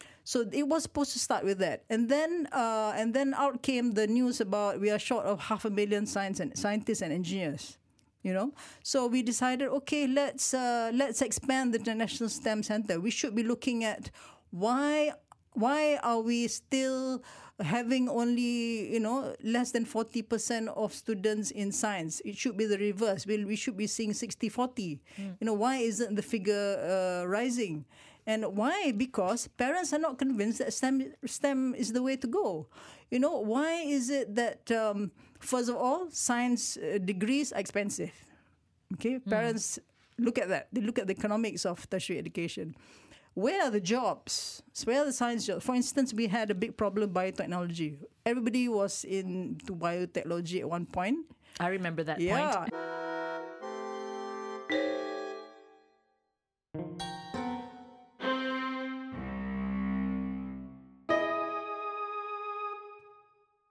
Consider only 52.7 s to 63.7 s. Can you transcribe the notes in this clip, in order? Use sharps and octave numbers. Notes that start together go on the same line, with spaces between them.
E3 E4 F#4 A#4
A3 C4 G4 C6
A3 D#4 G4 C5 C#5 G#5
D#3 F3
G5 A#5 C#6
B3 C4 A4 A#4 C5 F#5
C4
C2
E4 G#4 D#5 D#6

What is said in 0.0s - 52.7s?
So it was supposed to start with that, and then uh, and then out came the news about we are short of half a million science and scientists and engineers you know so we decided okay let's uh, let's expand the national stem center we should be looking at why why are we still having only you know less than 40% of students in science? It should be the reverse. We, we should be seeing 60 40 mm. you know why isn't the figure uh, rising? And why? Because parents are not convinced that stem stem is the way to go. You know why is it that um, first of all science uh, degrees are expensive? Okay mm. parents look at that. They look at the economics of tertiary education where are the jobs? Where are the science jobs? For instance, we had a big problem biotechnology. Everybody was into biotechnology at one point. I remember that yeah, point.